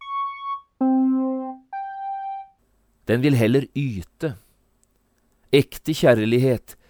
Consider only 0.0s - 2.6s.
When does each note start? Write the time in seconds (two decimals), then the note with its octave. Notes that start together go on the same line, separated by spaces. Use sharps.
0.01 C#6
0.81 C4
1.73 G5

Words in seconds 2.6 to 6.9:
den vil heller yte. Ekte kjærlighet